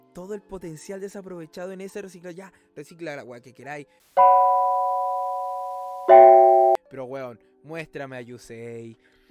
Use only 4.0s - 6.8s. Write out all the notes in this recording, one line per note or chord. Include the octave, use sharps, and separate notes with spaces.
C#5 F#5 B5
F#4 C#5 E5 G5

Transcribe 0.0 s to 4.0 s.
todo el potencial desaprovechado en ese reciclo, ya, recicla la weá que queráis.